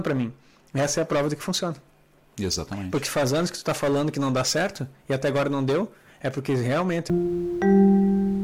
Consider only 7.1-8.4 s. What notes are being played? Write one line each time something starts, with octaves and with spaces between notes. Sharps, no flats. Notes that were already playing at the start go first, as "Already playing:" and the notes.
Already playing: F3 F4
G3 G4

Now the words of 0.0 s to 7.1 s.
para mim. Essa é a prova de que funciona. Exatamente. Porque faz anos que tu está falando que não dá certo e até agora não deu, é porque realmente